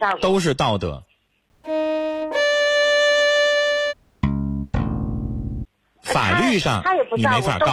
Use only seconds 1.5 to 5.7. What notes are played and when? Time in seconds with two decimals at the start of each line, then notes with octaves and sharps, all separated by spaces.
1.66 D#4
2.33 D5
4.23 C#2
4.74 E1 A1 D2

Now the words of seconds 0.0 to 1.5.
都是道德。